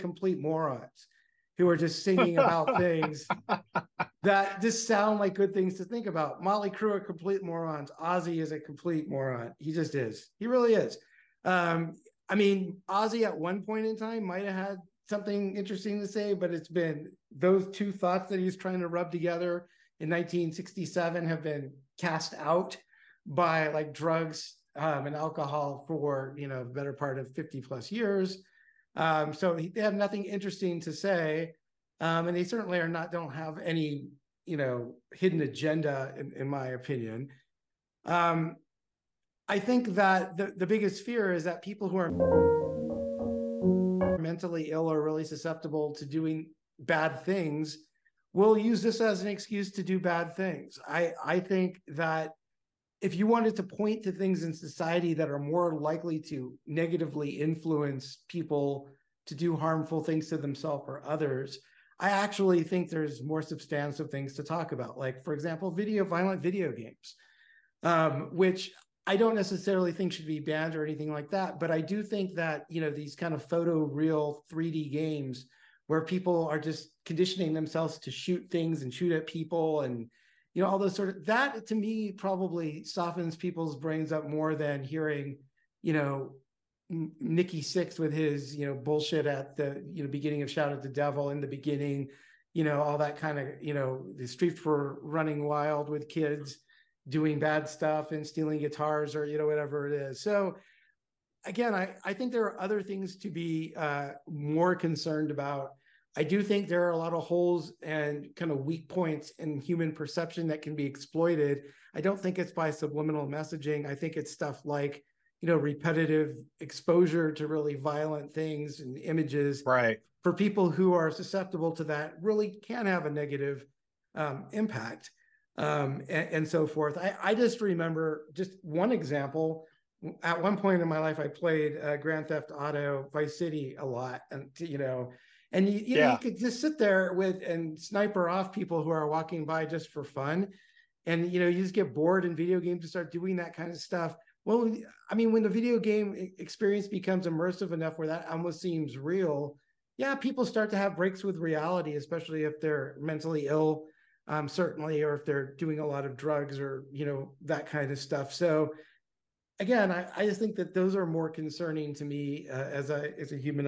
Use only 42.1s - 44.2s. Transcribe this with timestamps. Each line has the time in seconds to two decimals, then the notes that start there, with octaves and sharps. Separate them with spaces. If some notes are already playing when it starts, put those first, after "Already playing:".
Already playing: F2
42.20 C5
42.31 D#3 A#4
42.61 C5
42.75 A#3
42.90 C#5
43.19 A#3 C#5
43.62 F#3
44.01 C#5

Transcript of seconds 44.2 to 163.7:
mentally ill or really susceptible to doing bad things will use this as an excuse to do bad things. I i think that if you wanted to point to things in society that are more likely to negatively influence people to do harmful things to themselves or others, I actually think there's more substantive things to talk about. Like, for example, video violent video games, um, which I don't necessarily think should be banned or anything like that. But I do think that you know these kind of photo real 3D games where people are just conditioning themselves to shoot things and shoot at people and you know all those sort of that to me probably softens people's brains up more than hearing you know Nikki Sixx with his you know bullshit at the you know beginning of Shout at the Devil in the beginning, you know all that kind of you know the streets were running wild with kids doing bad stuff and stealing guitars or you know whatever it is. So again, I I think there are other things to be uh, more concerned about I do think there are a lot of holes and kind of weak points in human perception that can be exploited. I don't think it's by subliminal messaging. I think it's stuff like, you know, repetitive exposure to really violent things and images. Right. For people who are susceptible to that, really can have a negative um, impact um, and, and, so forth. I, I, just remember just one example. At one point in my life, I played uh, Grand Theft Auto Vice City a lot, and you know, and you, you, yeah. know, you could just sit there with and sniper off people who are walking by just for fun. And you know, you just get bored in video games to start doing that kind of stuff. Well, I mean, when the video game experience becomes immersive enough where that almost seems real, yeah, people start to have breaks with reality, especially if they're mentally ill, um, certainly, or if they're doing a lot of drugs or you know that kind of stuff. So, again, I, I just think that those are more concerning to me uh, as a as a human